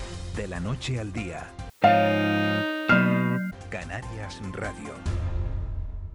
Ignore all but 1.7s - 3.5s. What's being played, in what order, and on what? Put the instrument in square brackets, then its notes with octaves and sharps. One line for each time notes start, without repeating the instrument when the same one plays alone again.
[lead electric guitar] G#2 F3 [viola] D#4 [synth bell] C#5 [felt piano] F5
[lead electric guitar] B2 [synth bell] F#3 G6 C7 [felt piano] F6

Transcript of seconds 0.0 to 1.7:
De la noche al día,